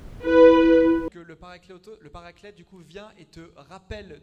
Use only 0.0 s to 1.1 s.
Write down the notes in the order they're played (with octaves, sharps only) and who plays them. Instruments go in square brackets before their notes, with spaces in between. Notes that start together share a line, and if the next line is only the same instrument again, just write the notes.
[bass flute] E4 [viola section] B4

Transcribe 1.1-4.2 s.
que le Paracléto- le Paraclète du coup vient et te rappelle